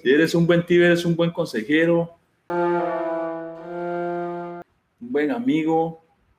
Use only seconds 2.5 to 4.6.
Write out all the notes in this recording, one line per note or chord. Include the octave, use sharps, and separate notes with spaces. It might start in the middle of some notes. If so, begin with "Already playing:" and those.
Already playing: F3
E3
F3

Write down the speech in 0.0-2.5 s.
Si eres un buen tío, eres un buen consejero,